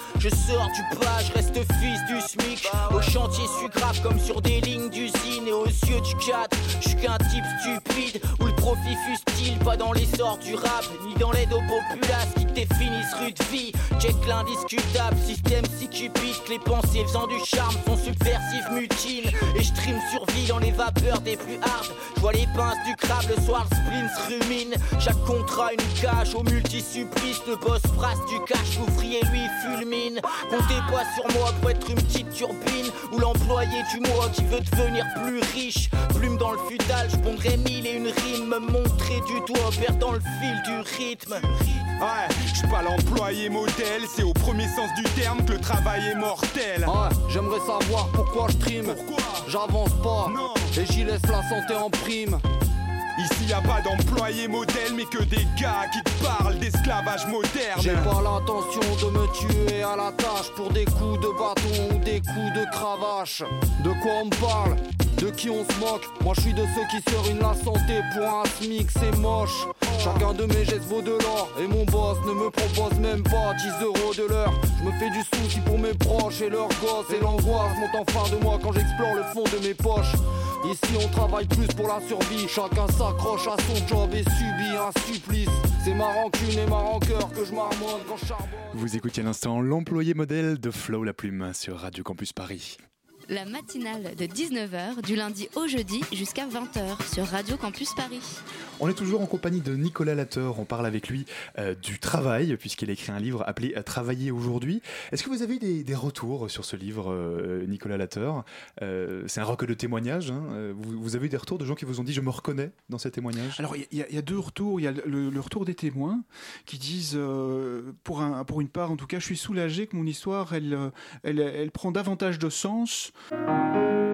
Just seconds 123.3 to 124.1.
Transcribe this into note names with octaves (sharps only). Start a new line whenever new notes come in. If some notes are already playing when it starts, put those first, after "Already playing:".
Already playing: A#2 D#4
D#3
G#3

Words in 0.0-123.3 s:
Je sors du pas, je reste fils du SMIC. Au chantier, je suis grave comme sur des lignes d'usine. Et aux yeux du cadre, je suis qu'un type stupide. Où le profit fustile, pas dans l'essor du rap, ni dans l'aide aux populaces qui définissent rue de vie. Check l'indiscutable, système si cupide. Les pensées faisant du charme sont subversives, mutinent. Et je trime survie dans les vapeurs des plus hard. Je vois les pinces du crabe, le soir le spleen se rumine. Chaque contrat, une cage au multi-supplice. Le boss brasse du cash, l'ouvrier lui fulmine. Comptez pas sur moi pour être une petite turbine ou l'employé du mois qui veut devenir plus riche. Plume dans le futal, je pondrai mille et une rime, me montrer du doigt, perdant le fil du rythme. Ouais, je suis pas l'employé modèle, c'est au premier sens du terme que le travail est mortel. Ouais, j'aimerais savoir pourquoi je trime. Pourquoi? J'avance pas et j'y laisse la santé en prime. Ici y a pas d'employé modèle, mais que des gars qui te parlent d'esclavage moderne. J'ai pas l'intention de me tuer à la tâche pour des coups de bâton ou des coups de cravache. De quoi on me parle? De qui on se moque? Moi je suis de ceux qui se ruinent la santé pour un SMIC, c'est moche. Chacun de mes gestes vaut de l'or et mon boss ne me propose même pas 10 euros de l'heure. Je me fais du souci pour mes proches et leurs gosses et l'angoisse monte en fin de moi quand j'explore le fond de mes poches. Ici on travaille plus pour la survie, chacun s'accroche à son job et subit un supplice. C'est ma rancune et ma rancœur que je marmonne quand je charbonne. Vous écoutez à l'instant l'employé modèle de Flow La Plume sur Radio Campus Paris la matinale de 19h du lundi au jeudi jusqu'à 20h sur Radio Campus Paris. On est toujours en compagnie de Nicolas Lateur. On parle avec lui euh, du travail, puisqu'il a écrit un livre appelé euh, Travailler aujourd'hui. Est-ce que vous avez eu des, retours sur ce livre, euh, Nicolas Lateur C'est un recueil de témoignages. Hein. vous, avez eu des retours de gens qui vous ont dit Je me reconnais dans ces témoignages? Alors, il y, a deux retours. Il y a le, retour des témoins qui disent, pour, un, pour une part en tout cas, je suis soulagé que mon histoire, elle, elle, elle prend davantage de sens